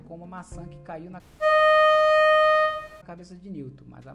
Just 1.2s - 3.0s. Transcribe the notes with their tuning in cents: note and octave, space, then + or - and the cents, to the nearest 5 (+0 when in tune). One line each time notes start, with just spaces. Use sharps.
D#5 -10